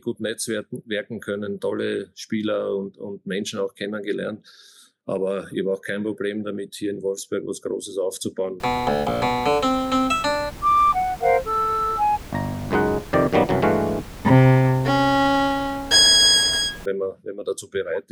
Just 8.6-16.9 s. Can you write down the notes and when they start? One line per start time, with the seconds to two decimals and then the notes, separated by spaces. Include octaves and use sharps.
8.64 B2
8.87 D2
9.07 A#1
9.22 B2
9.46 D3
9.63 C4
9.92 C4
10.10 E5
10.24 D4
10.63 D6
10.94 F#5
11.21 A#4 C5 F5 F#5
11.46 A4 E6
11.98 G#5
12.33 G1 A#5
12.71 C#2 F#2 G#3 D#4 F#5
13.13 F2 C3 D#3 D5 G5
13.33 F#2 D#3 F#3 G3 A#3 B3
13.49 C2 F#2 E3 F#3
13.62 G2 E3 G#3 A3 F#4 F5
14.25 C3
14.85 C#4
15.91 G#6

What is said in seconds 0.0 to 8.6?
gut netzwerken können, tolle Spieler und, und Menschen auch kennengelernt. Aber ich habe auch kein Problem damit, hier in Wolfsburg was Großes aufzubauen,